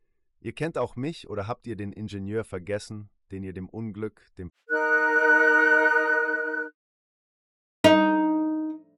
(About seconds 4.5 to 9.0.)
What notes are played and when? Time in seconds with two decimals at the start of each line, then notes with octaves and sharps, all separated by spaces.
4.69 D#4 A#4 F#6
7.84 D#4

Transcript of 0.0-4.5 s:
Ihr kennt auch mich oder habt ihr den Ingenieur vergessen, den ihr dem Unglück, dem